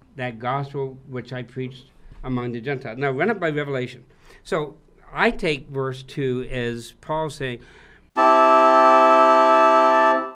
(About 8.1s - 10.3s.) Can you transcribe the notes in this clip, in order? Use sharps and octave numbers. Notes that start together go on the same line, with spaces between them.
C4 E4 G4 A5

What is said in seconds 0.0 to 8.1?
that gospel which I preached among the Gentiles. Now, went up by revelation. So I take verse 2 as Paul saying,